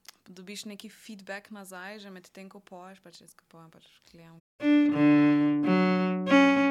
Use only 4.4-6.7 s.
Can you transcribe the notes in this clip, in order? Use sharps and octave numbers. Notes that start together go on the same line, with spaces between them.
D4
D3
F#3
C#4